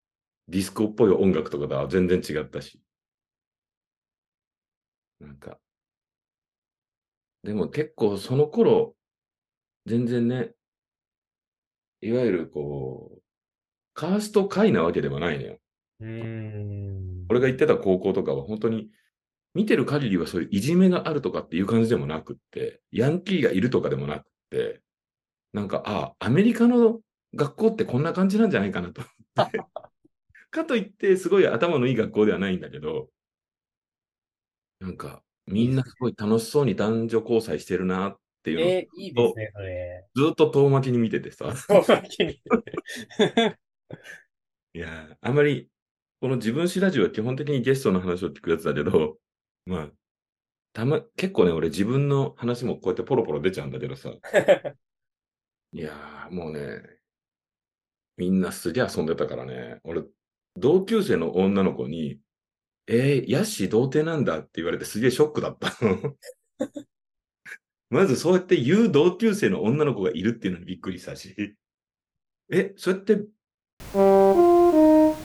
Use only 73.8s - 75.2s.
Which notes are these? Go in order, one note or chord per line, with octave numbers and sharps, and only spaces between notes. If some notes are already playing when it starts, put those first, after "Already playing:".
G3
F4
D#4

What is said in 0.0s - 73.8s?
ディスコっぽい音楽とかとは全然違ったし。なんか、でも結構その頃、全然ね、いわゆるこう、カースト会なわけではないのよ。うーん。俺が行ってた高校とかは本当に、見てる限りはそういういじめがあるとかっていう感じでもなくって、ヤンキーがいるとかでもなくって、なんか、ああ、アメリカの学校ってこんな感じなんじゃないかなと思って。かといって、すごい頭のいい学校ではないんだけど、なんか、みんなすごい楽しそうに男女交際してるなっていうのをえーいいですね、それ。ずっと遠巻きに見ててさ、そうだけに。いやー、あんまり、この自分史ラジオは基本的にゲストの話を聞くやつだけど、まあ、たま、結構ね、俺自分の話もこうやってポロポロ出ちゃうんだけどさ。いやー、もうね、みんなすげえ遊んでたからね。俺、同級生の女の子に、えー、ヤッシー童貞なんだって言われてすげえショックだったの。まずそうやって言う同級生の女の子がいるっていうのにびっくりしたし、え、そうやって